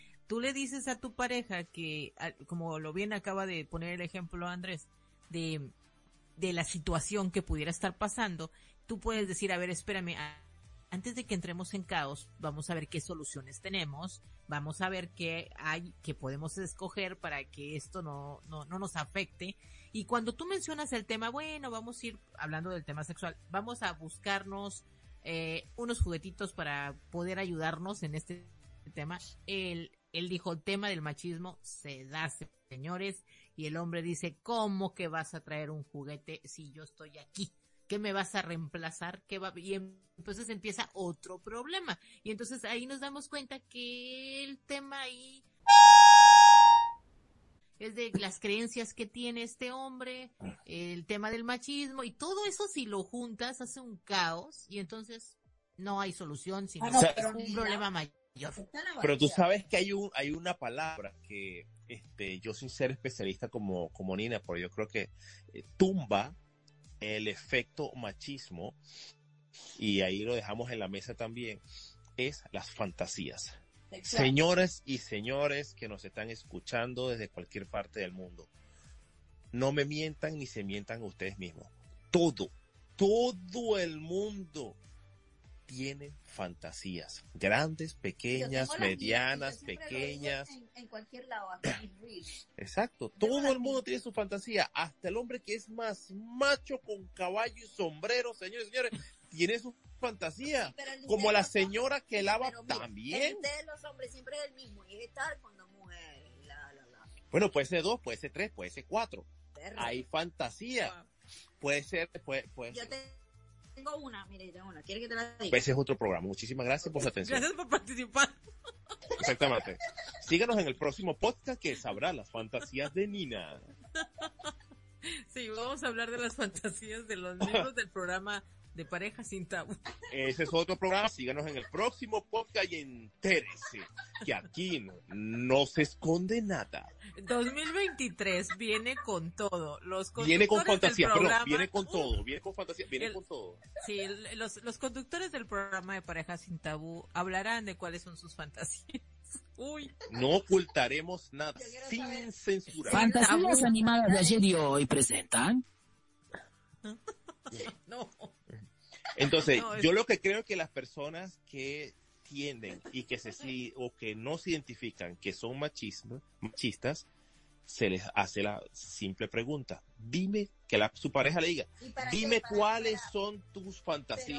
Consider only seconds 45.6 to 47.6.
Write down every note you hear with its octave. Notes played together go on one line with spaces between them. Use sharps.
G#5 A#5